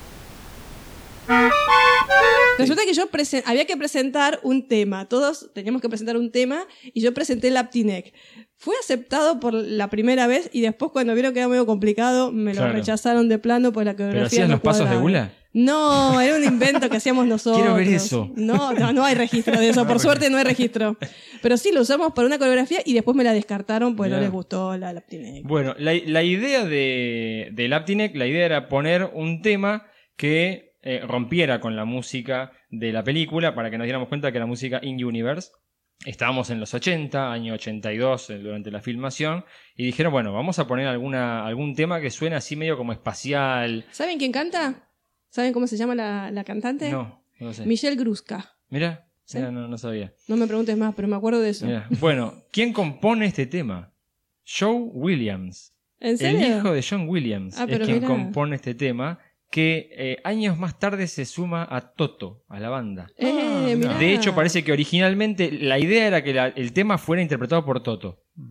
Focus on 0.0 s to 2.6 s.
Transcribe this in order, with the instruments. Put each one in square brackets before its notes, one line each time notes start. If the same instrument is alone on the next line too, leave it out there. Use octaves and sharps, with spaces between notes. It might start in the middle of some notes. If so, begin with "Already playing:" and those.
[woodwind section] B3 [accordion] A#4
[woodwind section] D5 [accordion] D#6
[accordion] B4 C6 C#6 [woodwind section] A5
[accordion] C#5 [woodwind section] G5
[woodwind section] A#4 B4 A5
B4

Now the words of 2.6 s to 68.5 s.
Resulta que yo había que presentar un tema, todos teníamos que presentar un tema y yo presenté el Aptinec. Fue aceptado por la primera vez y después cuando vieron que era medio complicado me lo Claro. rechazaron de plano por la ¿Pero coreografía. hacías no los pasos de. Gula? No, era un invento que hacíamos nosotros. Quiero ver eso. No, no, no hay registro de eso, por suerte no hay registro. Pero sí, lo usamos para una coreografía y después me la descartaron porque no les gustó la, la Aptinec. Bueno, la, la idea de, de Laptinek, la idea era poner un tema que eh, rompiera con la música de la película para que nos diéramos cuenta que la música in-universe. Estábamos en los 80, año 82, eh, durante la filmación, y dijeron, bueno, vamos a poner alguna, algún tema que suene así medio como espacial. ¿Saben quién canta? ¿Saben cómo se llama la, la cantante? No, no lo sé. Michelle Gruska. Mira, ¿Sí? no, no sabía. No me preguntes más, pero me acuerdo de eso. Mirá. Bueno, ¿quién compone este tema? Joe Williams. ¿En serio? El hijo de John Williams Ah, es quien mirá. compone este tema que eh, años más tarde se suma a Toto, a la banda. Eh, mirá. De hecho, parece que originalmente la idea era que la- el tema fuera interpretado por Toto.